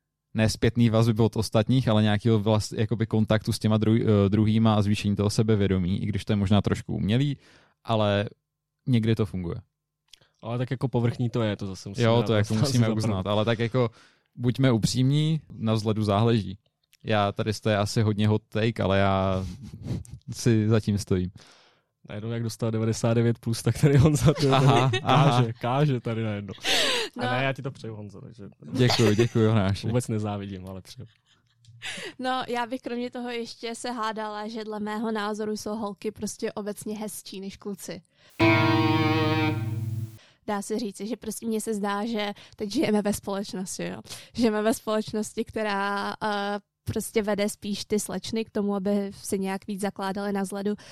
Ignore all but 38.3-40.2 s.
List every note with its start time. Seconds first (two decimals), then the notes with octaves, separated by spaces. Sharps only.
38.40 G#2 B2 D#3 A#3 E4